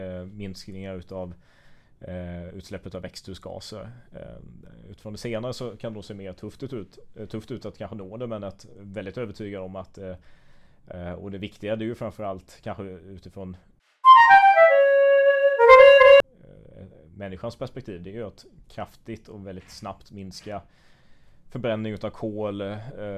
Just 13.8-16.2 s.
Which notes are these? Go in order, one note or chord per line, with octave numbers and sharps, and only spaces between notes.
C6
A#5
G5
G5
E5
C#5
A#4
C5
C#5
C5
C#5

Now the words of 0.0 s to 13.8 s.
minskningar utav utsläppet av växthusgaser. Utifrån det senare så kan det se mer tufft ut, tufft ut att kanske nå det men att väldigt övertygad om att Eh, och det viktiga det är ju framförallt kanske utifrån